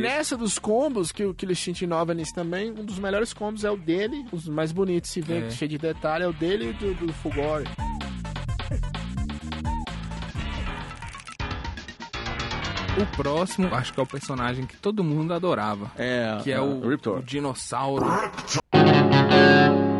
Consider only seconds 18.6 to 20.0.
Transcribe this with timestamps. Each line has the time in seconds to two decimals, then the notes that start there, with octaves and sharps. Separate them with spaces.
18.74 G#2 D#3 F3 G#3 C#4 F#4
18.86 D#3
18.93 D3
19.12 C#3
19.31 G#2 D3 F3 G#3 C#4 F#4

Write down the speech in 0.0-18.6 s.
Nessa dos combos, que o Killer Instinct inova nisso também, um dos melhores combos é o dele, os mais bonitos se vê, É. cheio de detalhe, é o dele e do, do Fugori. O próximo, acho que é o personagem que todo mundo adorava. É, Que é o, Riptor. o dinossauro.